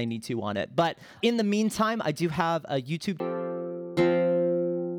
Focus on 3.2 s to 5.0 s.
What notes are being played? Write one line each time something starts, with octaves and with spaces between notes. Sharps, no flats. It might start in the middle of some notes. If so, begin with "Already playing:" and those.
Already playing: F3 C4 G4 A4
F3 C4